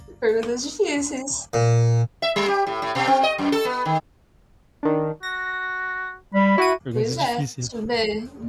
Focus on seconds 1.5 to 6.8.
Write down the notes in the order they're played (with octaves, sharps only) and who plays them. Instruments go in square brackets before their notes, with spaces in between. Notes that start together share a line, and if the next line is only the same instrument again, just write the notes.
[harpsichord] A#2
[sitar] E5
G3
G4
A2
A2
B2
C4
D#5
F#2
A4
B3
D#3
[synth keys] D#3 D4
[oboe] F#4 [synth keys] A#6
[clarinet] G3 [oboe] B5
[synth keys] E4 F#5 D#7 [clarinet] F#4